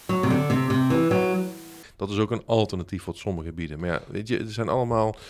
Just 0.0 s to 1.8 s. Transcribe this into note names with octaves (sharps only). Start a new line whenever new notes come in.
F#3
C3
D3
C3
C3
E3
F#3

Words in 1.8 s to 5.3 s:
Dat is ook een alternatief wat sommige bieden. Maar ja, weet je, het zijn allemaal...